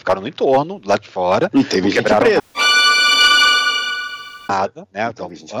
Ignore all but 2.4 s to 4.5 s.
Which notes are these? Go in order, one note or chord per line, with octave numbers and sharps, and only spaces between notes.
D6 F#6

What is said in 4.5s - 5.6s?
nada. Né, então, hã?